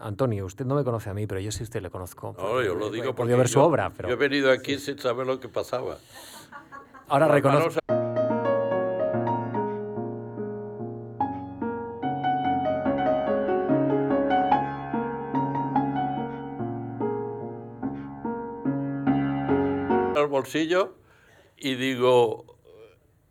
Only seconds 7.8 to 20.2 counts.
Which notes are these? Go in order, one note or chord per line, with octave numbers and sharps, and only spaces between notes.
A#2 D#5
D#5
A#3
C#5
F#3 C#5
D#5
A#2
A#5
G#3 A#5
A#2
G#3
A#2
F#2 G#5
A#3
C#3 F#5
F#5
F#2 F#5
D#5
C#2 C#5
F#5
D#5
G#3 C#5
F#4
C#3 D#4
G#4
C#2 C#5
F#5
C#2 G#5
A#3
C#3 A#5
A#5
C#2 G#5
F#5
A#3
A#2
A#3 G#4
A#2
C#2
A#3
C#3
C#2
F#2 G#4
A#3 F#4